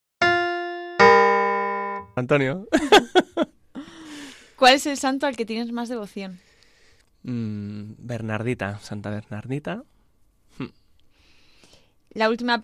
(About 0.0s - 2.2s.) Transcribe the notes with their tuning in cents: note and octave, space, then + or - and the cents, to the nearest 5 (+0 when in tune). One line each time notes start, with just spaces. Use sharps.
F4 +0 F5 +0
G3 +40 A#4 +0 D#6 +0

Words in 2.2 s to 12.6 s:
Antonio. ¿Cuál es el santo al que tienes más devoción? Mm, Bernardita, Santa Bernardita. ¿La última